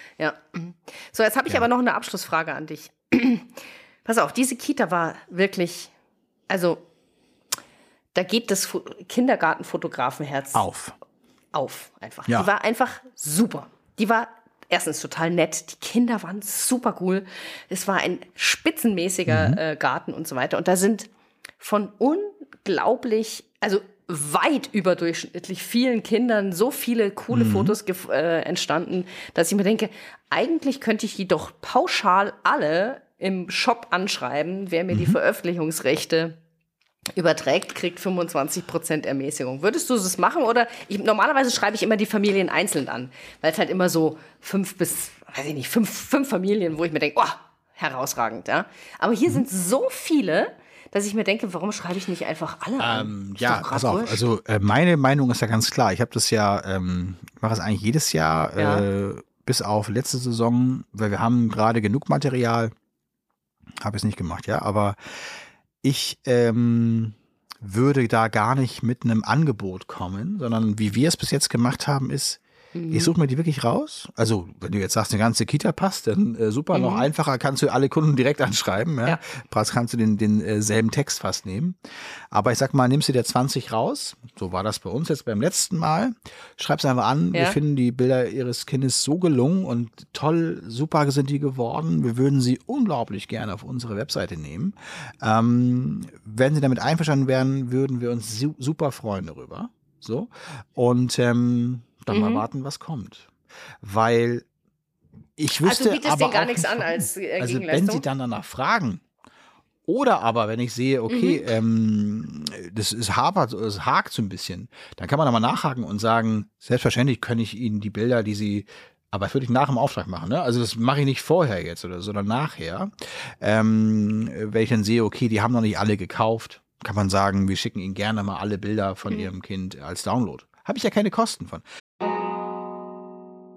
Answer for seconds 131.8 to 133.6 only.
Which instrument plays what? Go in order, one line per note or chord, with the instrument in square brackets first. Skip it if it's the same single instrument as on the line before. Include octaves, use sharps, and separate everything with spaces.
[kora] F#3 G#3 B3